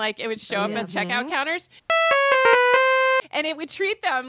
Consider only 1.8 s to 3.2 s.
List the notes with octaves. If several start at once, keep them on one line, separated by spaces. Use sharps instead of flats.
E5
C#5
C5
A#4
B4
C5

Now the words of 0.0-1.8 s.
like it would show up at checkout counters